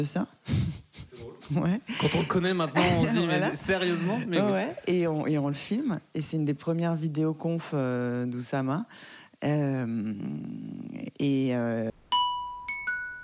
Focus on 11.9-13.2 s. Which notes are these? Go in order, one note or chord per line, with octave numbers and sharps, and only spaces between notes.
B5
C#7
F#6